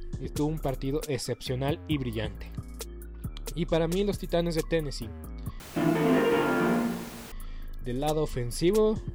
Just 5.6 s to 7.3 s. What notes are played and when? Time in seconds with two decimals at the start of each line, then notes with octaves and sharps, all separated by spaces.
5.76 E3 D4 F4
5.95 F4 A4
6.04 A3 C4
6.13 G4 A#4
6.24 A#4
6.31 D3 F4 A4
6.60 F3 A#3